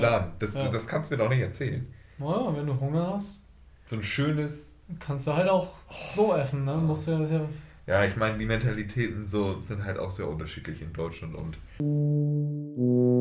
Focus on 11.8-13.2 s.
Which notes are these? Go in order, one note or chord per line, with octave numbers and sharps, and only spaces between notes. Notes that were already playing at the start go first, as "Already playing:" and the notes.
Already playing: D3
B2